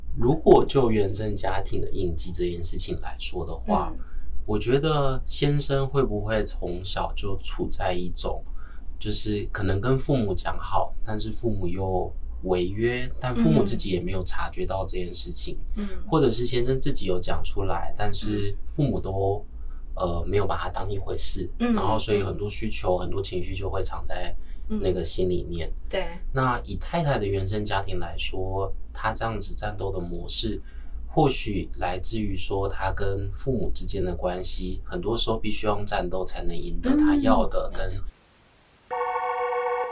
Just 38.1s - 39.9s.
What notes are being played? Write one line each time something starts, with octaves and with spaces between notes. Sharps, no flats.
B4 F#5 A5 A#5 C#6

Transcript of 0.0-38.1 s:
如果就原生家庭的印记这件事情来说的话，嗯、我觉得先生会不会从小就处在一种，就是可能跟父母讲好，但是父母又违约，但父母自己也没有察觉到这件事情，嗯，或者是先生自己有讲出来，但是父母都。呃，没有把它当一回事，嗯，然后所以很多需求、嗯、很多情绪就会藏在那个心里面。对、嗯，那以太太的原生家庭来说，她这样子战斗的模式，或许来自于说她跟父母之间的关系，很多时候必须用战斗才能赢得她要的，嗯、跟